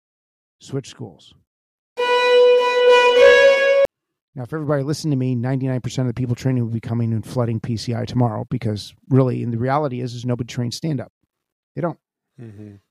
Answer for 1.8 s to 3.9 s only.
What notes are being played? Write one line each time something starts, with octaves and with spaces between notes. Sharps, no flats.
B4
B4
B4
C#5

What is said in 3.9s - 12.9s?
Now, if everybody listened to me, 99% of the people training will be coming and flooding PCI tomorrow because really, and the reality is, is nobody trains stand up. They don't. Mm-hmm.